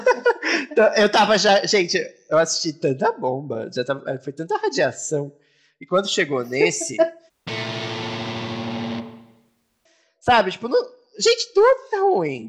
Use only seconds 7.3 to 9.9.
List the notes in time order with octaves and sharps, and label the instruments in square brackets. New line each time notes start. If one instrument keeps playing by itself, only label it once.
[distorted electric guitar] A#2 A3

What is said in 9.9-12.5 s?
sabe, tipo, não, gente, tudo tá ruim.